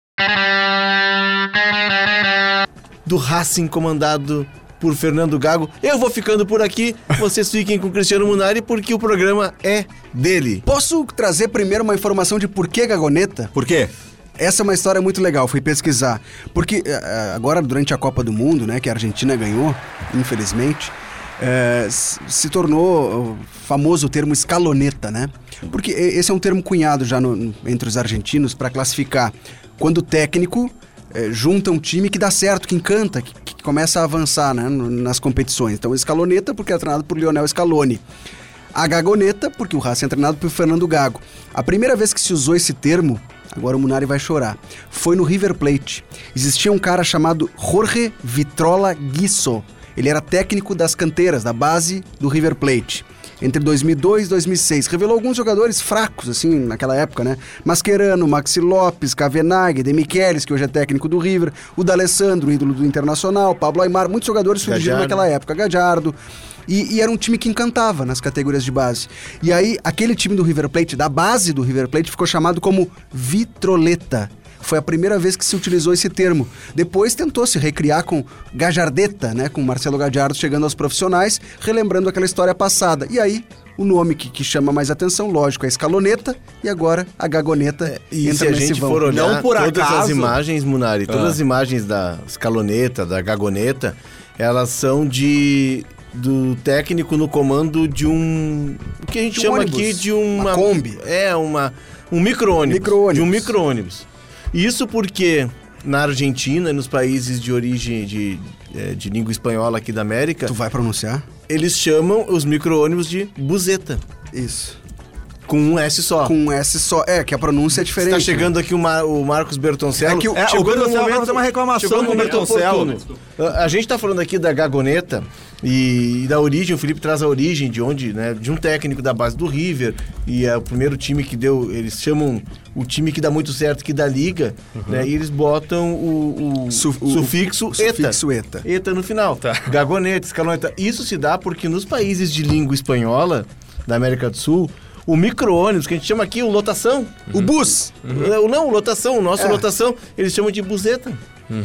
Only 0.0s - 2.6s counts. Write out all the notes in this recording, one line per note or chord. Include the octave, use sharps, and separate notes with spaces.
G3
G#3
G3
G#3
G#3
G3
G#3
G3